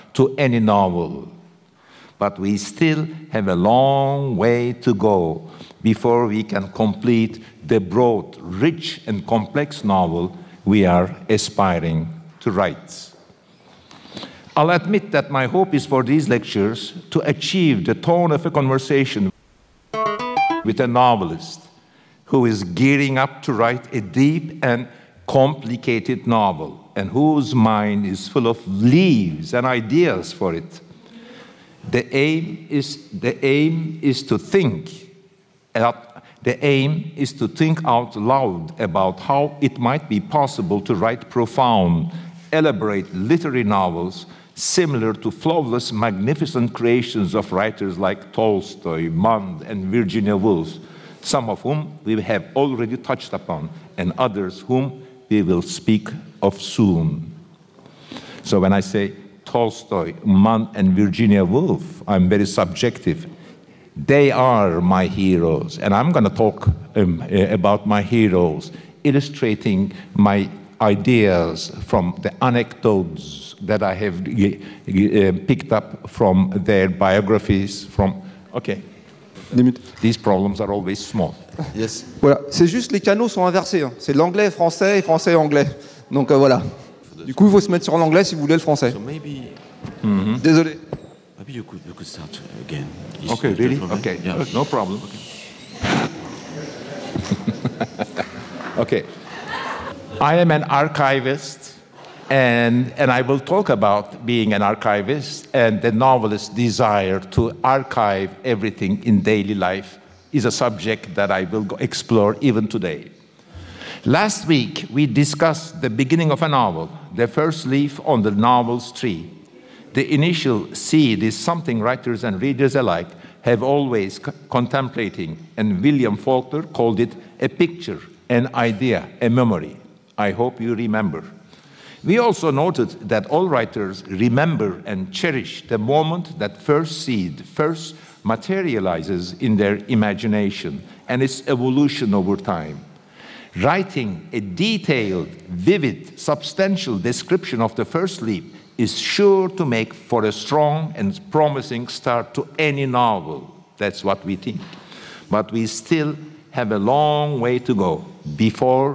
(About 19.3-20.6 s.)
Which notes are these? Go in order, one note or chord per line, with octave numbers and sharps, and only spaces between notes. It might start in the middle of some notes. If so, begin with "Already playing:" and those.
A3
G#3
B3
G5
E4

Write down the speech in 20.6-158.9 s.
with a novelist who is gearing up to write a deep and complicated novel and whose mind is full of leaves and ideas for it. The aim is, the aim is to think. The aim is to think out loud about how it might be possible to write profound, elaborate literary novels similar to flawless, magnificent creations of writers like Tolstoy, Mann, and Virginia Woolf some of whom we have already touched upon, and others whom we will speak of soon. So when I say Tolstoy, Mann, and Virginia Woolf, I'm very subjective. They are my heroes, and I'm going to talk um, uh, about my heroes, illustrating my ideas from the anecdotes that I have uh, picked up from their biographies. From okay. These problems are always small. Yes. Voilà, c'est juste les canaux sont inversés. Hein. C'est l'anglais français et français anglais. Donc euh, voilà. Du coup, il faut se mettre sur l'anglais si vous voulez le français. So maybe, Mm-hmm. Désolé. maybe you could, you could start again. Is Okay, really? Okay, Yeah. no problem. okay. I am an archivist, and, and I will talk about being an archivist and the novelist's desire to archive everything in daily life is a subject that I will explore even today. Last week, we discussed the beginning of a novel, the first leaf on the novel's tree. The initial seed is something writers and readers alike have always contemplating, and William Faulkner called it a picture, an idea, a memory. I hope you remember. We also noted that all writers remember and cherish the moment that first seed first materializes in their imagination and its evolution over time. Writing a detailed, vivid, substantial description of the first leap is sure to make for a strong and promising start to any novel. That's what we think. But we still have a long way to go before